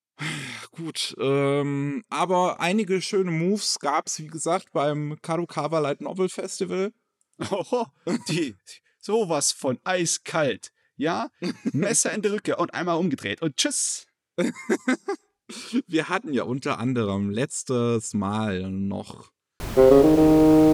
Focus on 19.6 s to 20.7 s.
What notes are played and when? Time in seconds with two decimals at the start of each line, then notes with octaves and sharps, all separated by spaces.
19.77 C3
19.90 C#3
20.03 D#3
20.17 D#3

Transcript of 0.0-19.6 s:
Gut, ähm, aber einige schöne Moves gab's, wie gesagt, beim Kadokawa Light Novel Festival. Oh, die, sowas von eiskalt. Ja, Messer in der Rücke und einmal umgedreht und tschüss. Wir hatten ja unter anderem letztes Mal noch